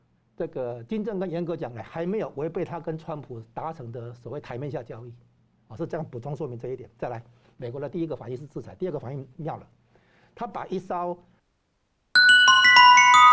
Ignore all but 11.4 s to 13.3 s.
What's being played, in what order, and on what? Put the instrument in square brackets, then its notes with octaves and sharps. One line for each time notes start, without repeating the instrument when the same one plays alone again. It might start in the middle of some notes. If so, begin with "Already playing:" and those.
[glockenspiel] F#6
F#7
C6
B6
B5
C#7
D#6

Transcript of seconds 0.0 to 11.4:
这个金正恩严格讲来，还没有违背他跟川普达成的所谓台面下交易，哦，是这样补充说明这一点。再来，美国的第一个反应是制裁，第二个反应妙了。他把一艘